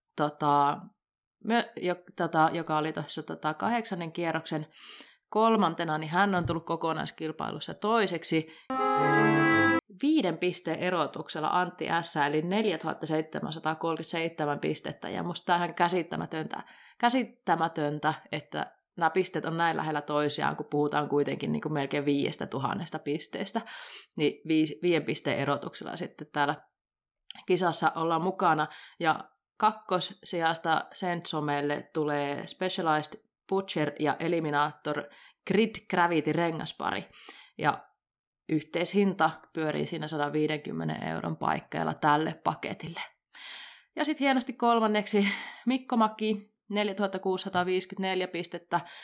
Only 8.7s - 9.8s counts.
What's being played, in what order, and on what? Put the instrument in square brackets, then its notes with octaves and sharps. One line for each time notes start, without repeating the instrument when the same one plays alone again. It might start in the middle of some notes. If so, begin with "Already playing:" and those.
Already playing: [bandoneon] C4
G#4
[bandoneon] D3 [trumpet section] E4
[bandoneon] A3
C4
G#2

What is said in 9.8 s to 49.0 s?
viiden pisteen erotuksella Antti S. eli 4737 pistettä. Ja musta tämähän käsittämätöntä, käsittämätöntä, että nämä pisteet on näin lähellä toisiaan, kun puhutaan kuitenkin niin kuin melkein viiestä tuhannesta pisteestä, niin viiden pisteen erotuksella sitten täällä kisassa ollaan mukana. Ja kakkossijasta Sentsomelle tulee Specialized Butcher ja Eliminator Grid Gravity rengaspari. Ja yhteishinta pyörii siinä 150 euron paikkeilla tälle paketille. Ja sitten hienosti kolmanneksi Mikko Maki, 4654 pistettä.